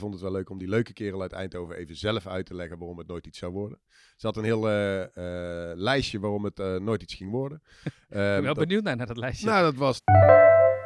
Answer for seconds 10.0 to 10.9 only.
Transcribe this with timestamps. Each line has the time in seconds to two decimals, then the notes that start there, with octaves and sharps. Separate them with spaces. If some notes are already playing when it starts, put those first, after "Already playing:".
10.08 G2 F#5
10.15 E5
10.22 D5
10.29 C5 E5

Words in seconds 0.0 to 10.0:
vond het wel leuk om die leuke kerel uit Eindhoven even zelf uit te leggen waarom het nooit iets zou worden. Ze had een heel uh, lijstje waarom het nooit iets ging worden. ik ben wel benieuwd naar, naar dat lijstje. Nou, dat was